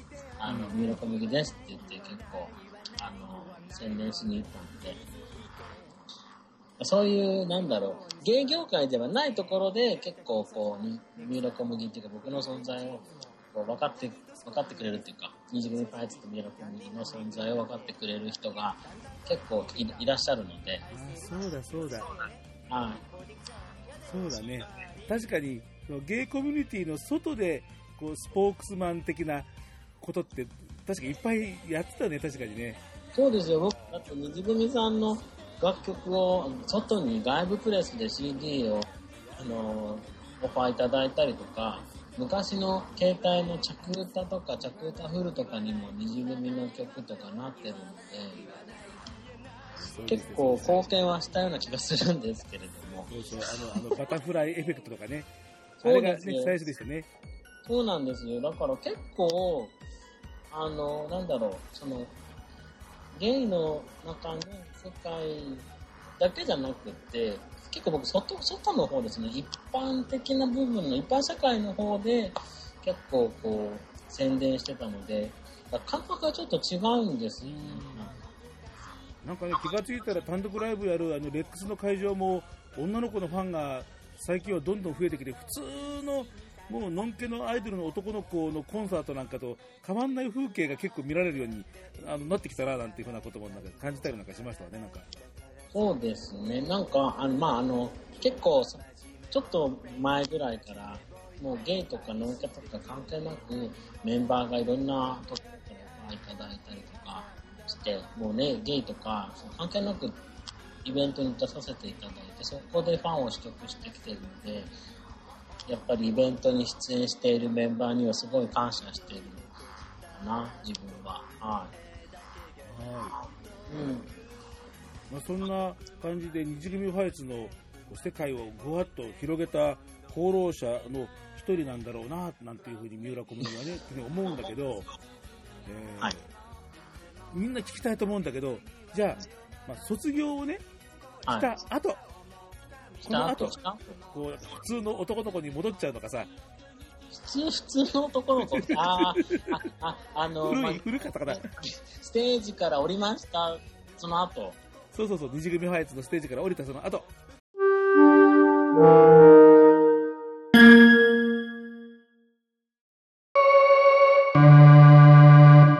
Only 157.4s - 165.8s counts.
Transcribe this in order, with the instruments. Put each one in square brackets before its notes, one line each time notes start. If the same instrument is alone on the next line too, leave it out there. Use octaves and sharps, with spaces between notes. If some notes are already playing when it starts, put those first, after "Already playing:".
[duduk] G4
[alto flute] D4
[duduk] E3 [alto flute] A#4
[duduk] D#4
[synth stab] A#3 G#6
[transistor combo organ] C#5
D3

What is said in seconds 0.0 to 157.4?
あの、ミルコミギですって言って結構、あの、宣伝しに行ったんで、そういう、なんだろう、芸業界ではないところで結構こう、にミイラ小麦っていうか僕の存在をこう分かって、分かってくれるっていうか、二次組パイツとミイラ小麦の存在を分かってくれる人が結構いいらっしゃるので、あそうだそうだ。はい。そうだね。確かに、そのゲイコミュニティの外で、こう、スポークスマン的なことって、確かにいっぱいやってたね、確かにね。そうですよ、僕、だって二次組さんの 楽曲を外に外部プレスで CD を、あの、オファーいただいたりとか、昔の携帯の着歌とか着歌フルとかにも二次組の曲とかなってるので、結構貢献はしたような気がするんですけれども。そうそう、あの、あの、バタフライエフェクトとかね。あ そうれが、ねですよ、最初でしたね。そうなんですよ。だから結構、あの、なんだろう、その、ゲイの中の世界だけじゃなくて、結構僕外、外の方ですね、一般的な部分の、一般社会の方で結構こう、宣伝してたので、感覚がちょっと違うんですよね。なんかね、気がついたら単独ライブやる、あの、レックスの会場も、女の子のファンが最近はどんどん増えてきて、普通の、もう、のんけのアイドルの男の子のコンサートなんかと変わんない風景が結構見られるようにあのなってきたな、なんていうふうなこともなんか感じたりなんかしましたね、なんか。そうですね。なんか、あの、まあ、あの、結構、ちょっと前ぐらいから、もうゲイとかノンケとか関係なく、メンバーがいろんなところからいただいたりとか、もうね、ゲイとか関係なくイベントに出させていただいて、そこでファンを取得してきてるので、やっぱりイベントに出演しているメンバーにはすごい感謝しているかな、自分は。は。はいうん。い。まあ、そんな感じで、二次組ファイツの世界をぐわっと広げた功労者の一人なんだろうな、なんていうふうに三浦小麦はね、 思うんだけど、えーはいみんな聞きたいと思うんだけど、じゃあ、まあ、卒業をね、はい。した後、来たこの後こう、普通の男の子に戻っちゃうのかさ、普通、普通の男の子。あーあ、あ、あの、ま古い、古かったかな。ステージから降りました、その後。そうそうそう、二次組ファイツのステージから降りたその後、